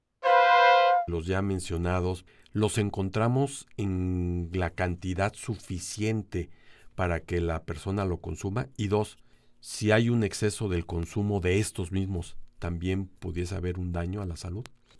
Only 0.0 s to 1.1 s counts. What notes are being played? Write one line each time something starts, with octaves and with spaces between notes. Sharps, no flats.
B4 C5 F5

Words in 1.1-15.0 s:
los ya mencionados, los encontramos en la cantidad suficiente para que la persona lo consuma. Y dos, si hay un exceso del consumo de estos mismos, también pudiese haber un daño a la salud.